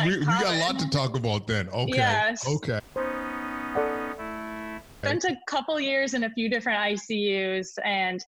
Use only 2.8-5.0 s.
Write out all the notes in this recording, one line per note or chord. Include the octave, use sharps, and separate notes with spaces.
B3 C#4 D#4 C5
A4 D5 F#5
A3 E4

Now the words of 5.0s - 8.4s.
Spent a couple years in a few different ICUs and